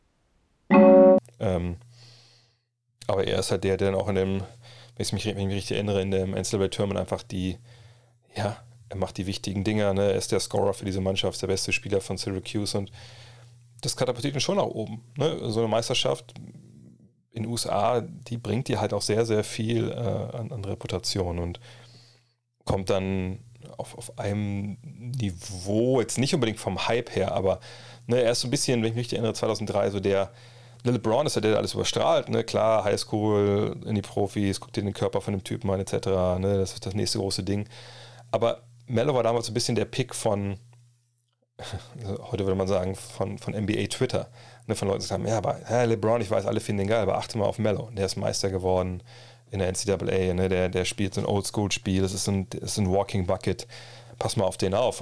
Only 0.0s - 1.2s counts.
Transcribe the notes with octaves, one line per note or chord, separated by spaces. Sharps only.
F#3 G#3 A3 C#4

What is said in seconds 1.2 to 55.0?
Ähm, aber er ist halt der, der dann auch in dem, wenn ich mich, wenn ich mich richtig erinnere, in dem NCAA-Tournament einfach die, ja, er macht die wichtigen Dinger, ne? er ist der Scorer für diese Mannschaft, der beste Spieler von Syracuse und das katapultiert ihn schon nach oben. Ne? So eine Meisterschaft in den USA, die bringt dir halt auch sehr, sehr viel äh, an, an, Reputation und kommt dann auf, auf einem Niveau, jetzt nicht unbedingt vom Hype her, aber ne, er ist so ein bisschen, wenn ich mich erinnere, 2003, so der Little Brown ist ja der, der alles überstrahlt, ne? Klar, Highschool, in die Profis, guckt dir den Körper von dem Typen an, etc. Ne? Das ist das nächste große Ding. Aber Mello war damals so ein bisschen der Pick von heute würde man sagen, von, von NBA Twitter, ne, von Leuten, die sagen, ja, aber ja, LeBron, ich weiß, alle finden den geil, aber achte mal auf Mello, der ist Meister geworden in der NCAA, ne, der, der spielt so ein Oldschool-Spiel, das ist ein, ist ein Walking Bucket, pass mal auf den auf.